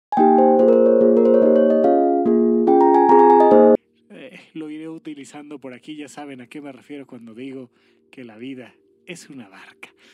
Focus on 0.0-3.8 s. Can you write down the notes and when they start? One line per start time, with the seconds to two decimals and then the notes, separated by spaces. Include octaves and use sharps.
0.12 G#5
0.17 A#3 D#4 G4 G5
0.38 C5
0.59 A#3 F4 G#4 C5
0.68 A#4
0.73 C5
0.86 C#5
1.01 A#3 F4 G#4
1.17 A#4
1.25 C5
1.34 C#5
1.42 A#3 D#4 G4 D#5
1.56 C#5
1.70 D#5
1.83 C#4 F4 G#4 F5
2.26 A#3 F4 G#4
2.67 C#4 F4 G#4 G5
2.81 A#5
2.95 G#5
3.09 C4 F4 G#4 A#5
3.19 G#5
3.30 G#5
3.40 D#5
3.51 A#3 D#4 G#4 C5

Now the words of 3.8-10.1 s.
eh, lo iré utilizando por aquí. Ya saben a qué me refiero cuando digo que la vida es una barca.